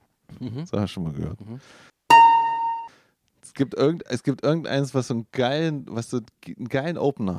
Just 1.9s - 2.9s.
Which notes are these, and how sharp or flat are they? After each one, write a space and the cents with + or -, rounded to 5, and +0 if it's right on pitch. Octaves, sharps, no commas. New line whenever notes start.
A#5 -25